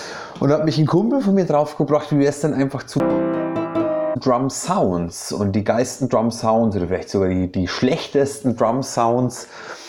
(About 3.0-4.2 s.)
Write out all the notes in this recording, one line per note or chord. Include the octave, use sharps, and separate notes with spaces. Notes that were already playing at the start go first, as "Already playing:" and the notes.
Already playing: E3 G3 C4
D4
D#4
E4
E4
D#4